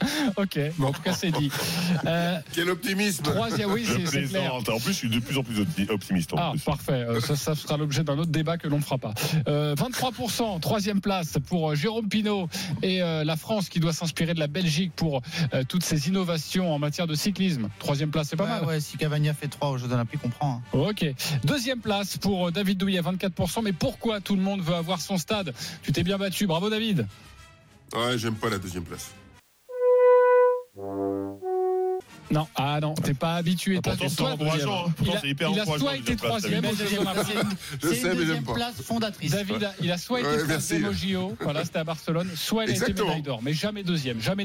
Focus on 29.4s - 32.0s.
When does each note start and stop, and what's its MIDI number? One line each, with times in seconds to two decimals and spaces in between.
29.72 30.58 71
30.77 31.31 43
31.43 31.97 66